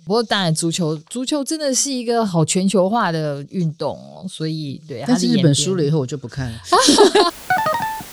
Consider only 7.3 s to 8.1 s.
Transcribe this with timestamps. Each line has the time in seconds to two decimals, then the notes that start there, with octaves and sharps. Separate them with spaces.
7.50 F#5
7.58 A5
7.66 D#5
7.74 A#5
7.82 A5